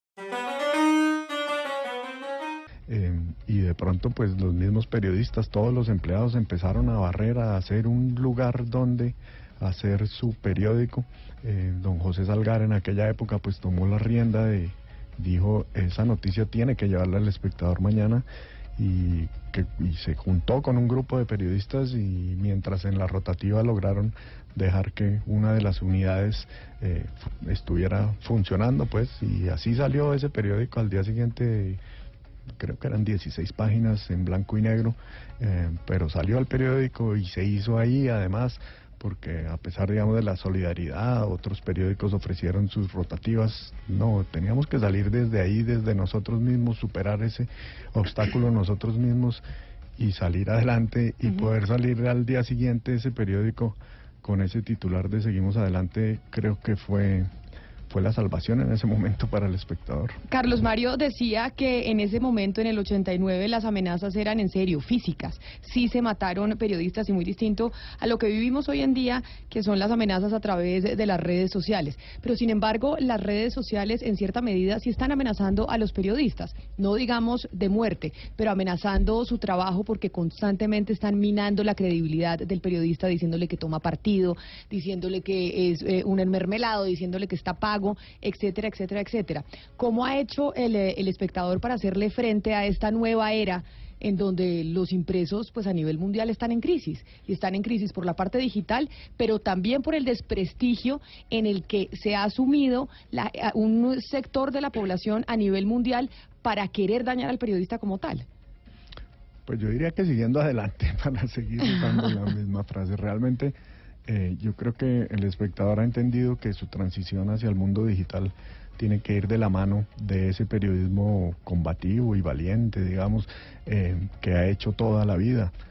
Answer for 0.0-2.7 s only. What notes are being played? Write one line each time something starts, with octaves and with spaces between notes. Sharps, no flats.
G3
B3
C#4
D4
D#4
D4
D4
C#4
B3
C4
C#4
D#4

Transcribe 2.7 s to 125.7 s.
eh, y de pronto pues los mismos periodistas, todos los empleados empezaron a barrer, a hacer un lugar donde hacer su periódico. Eh, don José Salgar en aquella época pues tomó la rienda de, dijo esa noticia tiene que llevarla al espectador mañana y, que, y se juntó con un grupo de periodistas y mientras en la rotativa lograron dejar que una de las unidades eh, estuviera funcionando pues y así salió ese periódico. Al día siguiente creo que eran 16 páginas en blanco y negro, eh, pero salió al periódico y se hizo ahí. Además porque a pesar digamos de la solidaridad otros periódicos ofrecieron sus rotativas. No teníamos que salir desde ahí desde nosotros mismos superar ese obstáculo nosotros mismos y salir adelante y poder salir al día siguiente ese periódico con ese titular de seguimos adelante creo que fue fue la salvación en ese momento para el espectador Carlos Mario decía que en ese momento, en el 89, las amenazas eran en serio, físicas. Sí se mataron periodistas y muy distinto a lo que vivimos hoy en día, que son las amenazas a través de, las redes sociales. Pero sin embargo, las redes sociales en cierta medida sí están amenazando a los periodistas. No digamos de muerte, pero amenazando su trabajo porque constantemente están minando la credibilidad del periodista, diciéndole que toma partido, diciéndole que es eh, un enmermelado, diciéndole que está pago, etcétera, etcétera, etcétera. ¿Cómo ha hecho el, eh, el espectador para hacerle frente a esta nueva era en donde los impresos pues a nivel mundial están en crisis y están en crisis por la parte digital, pero también por el desprestigio en el que se ha asumido la- a- un sector de la población a nivel mundial para querer dañar al periodista como tal? Pues yo diría que siguiendo adelante para seguir usando la misma frase. Realmente eh, yo creo que el espectador ha entendido que su transición hacia el mundo digital tiene que ir de la mano de ese periodismo combativo y valiente, digamos, eh, que ha hecho toda la vida,